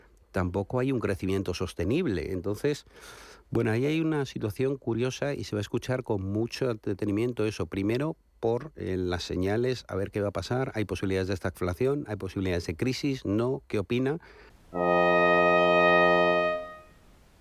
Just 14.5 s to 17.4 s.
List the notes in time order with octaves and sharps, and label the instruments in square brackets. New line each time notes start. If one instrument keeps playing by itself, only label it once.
[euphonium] F2 [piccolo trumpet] D#5